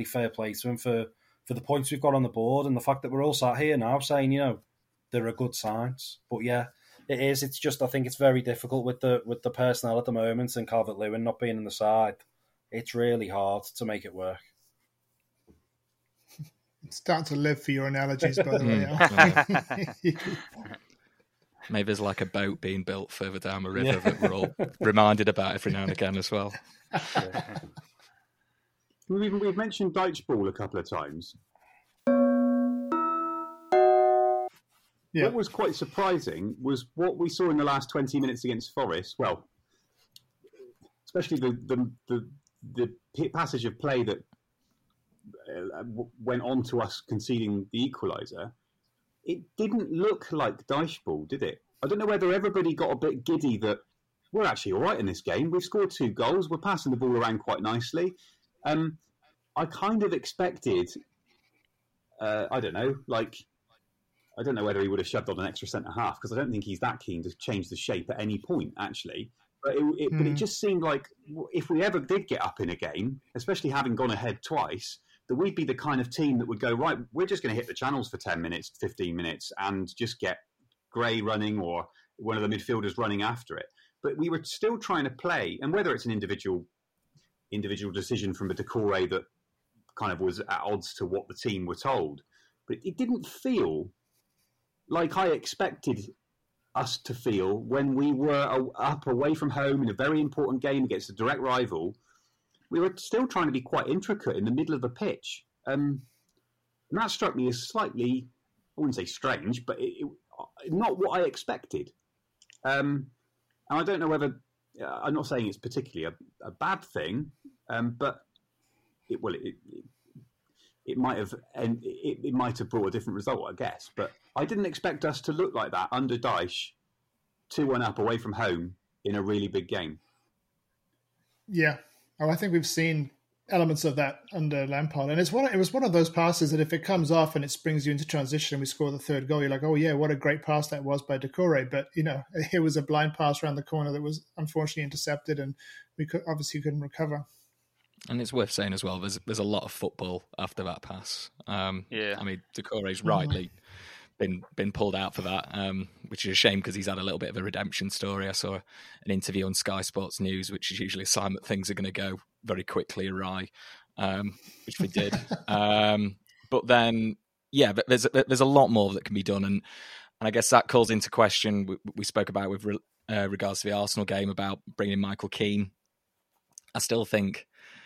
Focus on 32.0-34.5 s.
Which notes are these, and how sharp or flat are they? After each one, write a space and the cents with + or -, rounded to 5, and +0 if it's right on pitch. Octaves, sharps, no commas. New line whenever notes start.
B3 -10 C#5 +5
E4 +0 E6 -15
F#4 +0 D#5 +0 F#5 +0